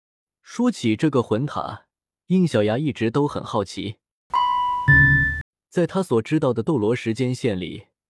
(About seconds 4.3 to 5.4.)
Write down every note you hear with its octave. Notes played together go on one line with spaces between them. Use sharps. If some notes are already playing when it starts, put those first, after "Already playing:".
B5 C6
D1 C#3 A6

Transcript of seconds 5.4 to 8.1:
在他所知道的斗罗时间线里，